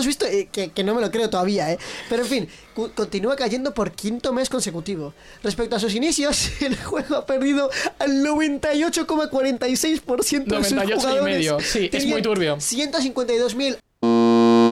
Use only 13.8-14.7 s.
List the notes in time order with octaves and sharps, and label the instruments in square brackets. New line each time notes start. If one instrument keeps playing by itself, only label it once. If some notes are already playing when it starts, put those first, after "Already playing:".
[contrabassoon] A#2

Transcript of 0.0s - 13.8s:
visto, eh, que, que no me lo creo todavía, ¿eh? Pero en fin, continúa cayendo por quinto mes consecutivo. Respecto a sus inicios, el juego ha perdido al 98,46% de sus 98 y jugadores. medio, sí, es Tenía muy turbio. 152.000